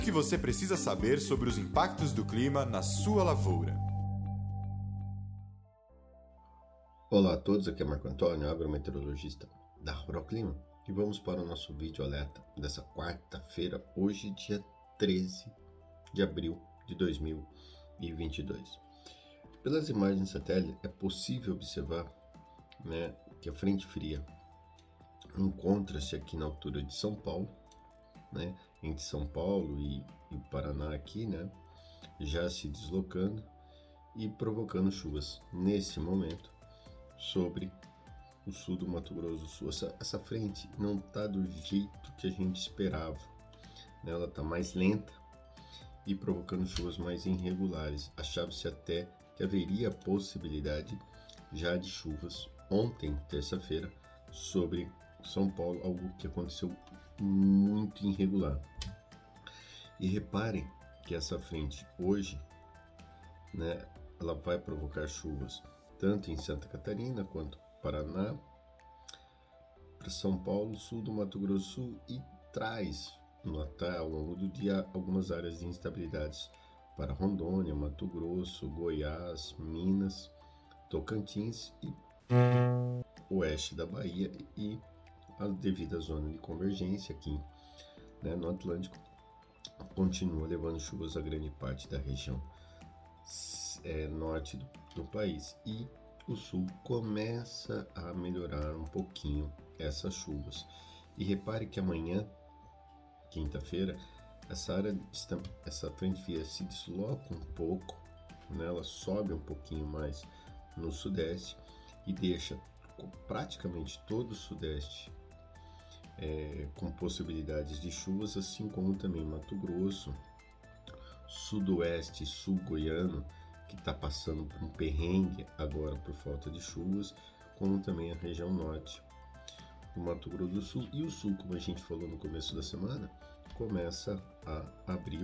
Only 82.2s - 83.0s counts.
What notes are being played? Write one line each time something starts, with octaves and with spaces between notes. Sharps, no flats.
B2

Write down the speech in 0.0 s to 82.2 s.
que você precisa saber sobre os impactos do clima na sua lavoura. Olá a todos, aqui é Marco Antônio, agrometeorologista da Ruroclima, e vamos para o nosso vídeo alerta dessa quarta-feira, hoje, dia 13 de abril de 2022. Pelas imagens satélite é possível observar né, que a frente fria encontra-se aqui na altura de São Paulo, né, entre São Paulo e, e Paraná aqui, né, já se deslocando e provocando chuvas nesse momento sobre o sul do Mato Grosso do Sul. Essa, essa frente não está do jeito que a gente esperava, né, ela está mais lenta e provocando chuvas mais irregulares. Achava-se até que haveria possibilidade já de chuvas ontem, terça-feira, sobre São Paulo, algo que aconteceu muito irregular. E reparem que essa frente hoje, né, ela vai provocar chuvas tanto em Santa Catarina quanto Paraná, para São Paulo, sul do Mato Grosso Sul e traz no ao longo do dia algumas áreas de instabilidades para Rondônia, Mato Grosso, Goiás, Minas, Tocantins e